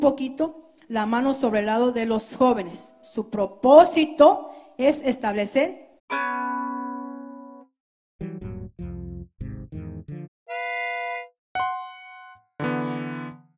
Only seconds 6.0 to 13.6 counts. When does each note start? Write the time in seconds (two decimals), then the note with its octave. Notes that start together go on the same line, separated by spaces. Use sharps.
6.10 B3 C#4 B4 D6
8.21 E3 F#3 G3
8.41 D1 G2 A#2 F#3
8.79 C2 F2 F3
9.40 D1 G#1 G#2 C3
9.72 E2 G#2 D#3
10.08 D3 F3
10.49 B4 F5
11.55 F#5 C6
12.60 D3 E3 B3